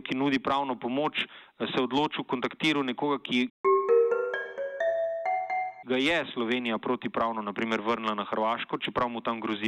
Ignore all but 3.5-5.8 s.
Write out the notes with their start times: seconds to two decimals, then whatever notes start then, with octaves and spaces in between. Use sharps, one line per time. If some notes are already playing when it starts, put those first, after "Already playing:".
3.65 G4
3.89 A#4
4.11 B4
4.34 D5
4.58 C#5
4.80 E5
5.26 F#5
5.50 F#5